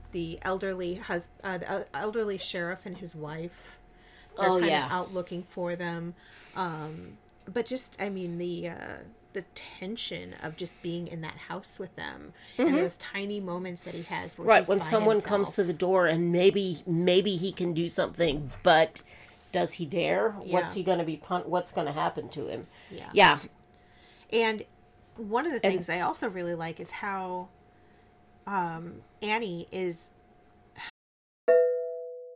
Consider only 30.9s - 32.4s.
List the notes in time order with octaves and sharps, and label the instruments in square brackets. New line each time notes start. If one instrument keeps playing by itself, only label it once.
[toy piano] B4 E5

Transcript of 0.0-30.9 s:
the elderly hus- uh, the elderly sheriff and his wife. They're Oh, kind yeah. of out looking for them, um, but just I mean the uh, the tension of just being in that house with them and those tiny moments that he has. Where Mm-hmm. Right, when someone comes to the door and maybe maybe he can do something, but does he dare? What's he going to be pun- what's going to happen to him? Yeah. Yeah. And one of the things I also really like is how um, Annie is.